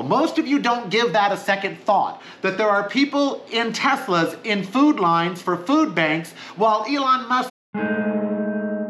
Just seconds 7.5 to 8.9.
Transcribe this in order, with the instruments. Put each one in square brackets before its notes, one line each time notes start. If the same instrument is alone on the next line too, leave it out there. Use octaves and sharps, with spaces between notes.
[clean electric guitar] G#3 A3 D#4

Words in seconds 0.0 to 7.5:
Most of you don't give that a second thought. That there are people in Teslas in food lines for food banks while Elon Musk